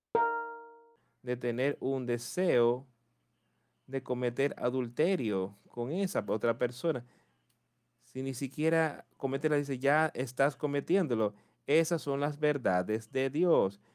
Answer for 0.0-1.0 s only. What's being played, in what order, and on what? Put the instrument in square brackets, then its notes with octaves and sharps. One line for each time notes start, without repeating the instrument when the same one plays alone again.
[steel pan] A#4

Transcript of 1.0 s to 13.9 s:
de tener un deseo de cometer adulterio con esa otra persona. Si ni siquiera cometerla, dice, ya estás cometiéndolo. Esas son las verdades de Dios.